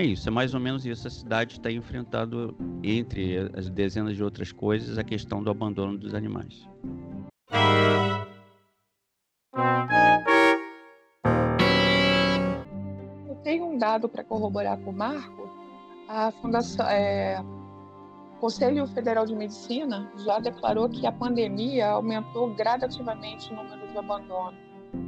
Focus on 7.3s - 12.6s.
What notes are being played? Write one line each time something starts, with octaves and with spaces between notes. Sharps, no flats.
G#2 D#3 G3 A#3 E5 F#5 B5
B2 C4
A#1 D#4 G#5
E4 G4 A#4 C#5
D#1 F3
F#3 B3 C#4 E4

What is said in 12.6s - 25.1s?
Eu tenho um dado para corroborar com o Marco. A Fundação, é, o Conselho Federal de Medicina já declarou que a pandemia aumentou gradativamente o número de abandono.